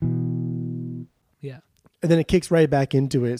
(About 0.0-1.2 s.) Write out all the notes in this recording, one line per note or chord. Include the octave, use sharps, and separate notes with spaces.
B2 E3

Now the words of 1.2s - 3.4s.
Yeah. and then it kicks right back into it.